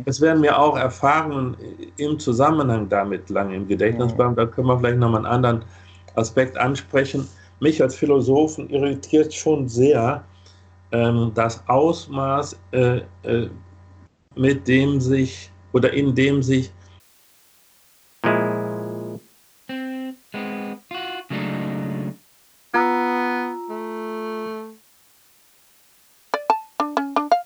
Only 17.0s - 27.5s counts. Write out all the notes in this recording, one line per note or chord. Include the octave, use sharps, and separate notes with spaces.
A#2 F3 G#3 E4
C4
G#3 B3 C4
F4 F#4
C#3 F#3 G#3 A3 D4 D#4
B3 F4 A#5 E6
A3
D5
A5
D4
C#4
D4
F5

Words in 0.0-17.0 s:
Mhm. Es werden mir auch Erfahrungen im Zusammenhang damit lange im Gedächtnis mhm. bleiben. Da können wir vielleicht nochmal einen anderen Aspekt ansprechen. Mich als Philosophen irritiert schon sehr ähm, das Ausmaß, äh, äh, mit dem sich oder in dem sich